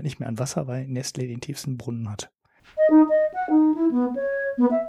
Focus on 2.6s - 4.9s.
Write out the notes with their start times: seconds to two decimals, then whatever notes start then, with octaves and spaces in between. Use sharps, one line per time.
2.77 D#5
2.90 D#4
3.09 D#5
3.34 F#5
3.50 D#4
3.74 E4
3.91 B3
4.16 C#5
4.58 B3
4.71 E5